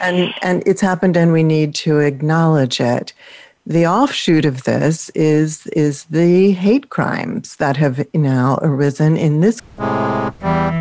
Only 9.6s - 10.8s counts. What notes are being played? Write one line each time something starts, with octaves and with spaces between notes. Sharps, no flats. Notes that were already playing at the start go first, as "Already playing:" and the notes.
A2 C3 G#3
E2 E3 G3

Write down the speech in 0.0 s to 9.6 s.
and, and it's happened and we need to acknowledge it. The offshoot of this is is the hate crimes that have now arisen in this